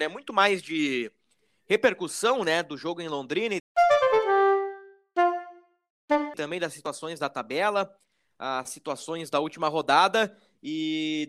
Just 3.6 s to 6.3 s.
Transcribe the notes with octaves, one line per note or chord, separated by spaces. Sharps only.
F5
D5
C5
A4
G4
F4
D4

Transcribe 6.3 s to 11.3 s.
também das situações da tabela, as situações da última rodada e